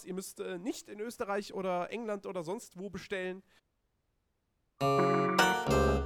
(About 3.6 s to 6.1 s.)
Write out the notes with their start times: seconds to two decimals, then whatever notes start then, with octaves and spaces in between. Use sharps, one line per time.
4.81 C#3 D6
4.98 F#3 E4 F#4
5.39 A#3 A4 D5 F#5 G5
5.67 C#2 G#3 A3 G4 C5